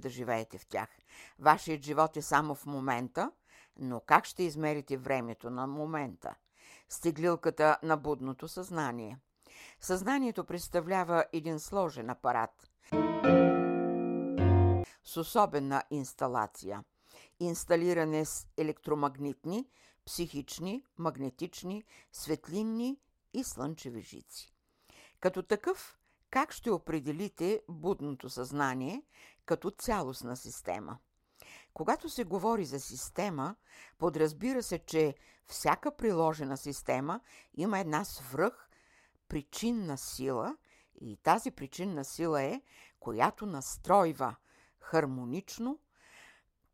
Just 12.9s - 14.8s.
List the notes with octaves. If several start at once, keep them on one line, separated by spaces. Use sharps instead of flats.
A3 D#4 E4
F3 A#3 C#4 C5 E5
F#2 A#3 F4